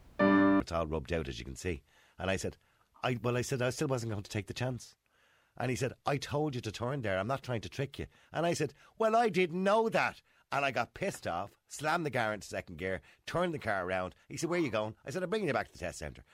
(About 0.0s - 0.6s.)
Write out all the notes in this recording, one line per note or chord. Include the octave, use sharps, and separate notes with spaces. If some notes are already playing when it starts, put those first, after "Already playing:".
G2 D5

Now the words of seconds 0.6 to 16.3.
It's all rubbed out, as you can see. And I said, I, well, I said, I still wasn't going to take the chance. And he said, I told you to turn there. I'm not trying to trick you. And I said, Well, I didn't know that. And I got pissed off, slammed the car into second gear, turned the car around. He said, Where are you going? I said, I'm bringing you back to the test centre.